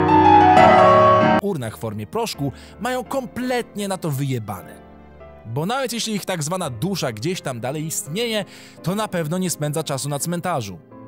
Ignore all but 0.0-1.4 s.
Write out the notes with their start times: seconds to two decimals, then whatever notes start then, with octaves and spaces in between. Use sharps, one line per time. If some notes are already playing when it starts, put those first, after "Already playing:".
Already playing: F#2 D#3 F#3
0.08 A5
0.24 G#5
0.41 F#5
0.56 A2 F#3 E5
0.67 D#5
0.78 C#5
1.21 A2 F#3